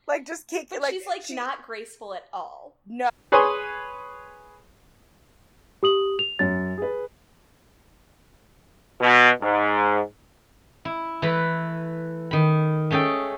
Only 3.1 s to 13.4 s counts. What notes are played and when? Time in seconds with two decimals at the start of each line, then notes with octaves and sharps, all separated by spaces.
3.32 G#4 B4 C#5 G#5 C6 D#6
5.83 G4 D#6 F#7
6.19 F7
6.39 F#2 C#4 A6
6.78 G#4 B4
9.00 B2
9.41 G#2
10.85 E4
11.22 E3 A3 B4 B5
12.31 D#3 B5
12.90 A3 C#4 G#4 A4 G5